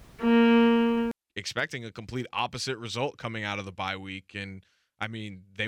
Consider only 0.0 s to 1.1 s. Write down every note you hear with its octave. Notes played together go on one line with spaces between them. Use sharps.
A#3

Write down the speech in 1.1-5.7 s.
expecting a complete opposite result coming out of the bye week, and I mean they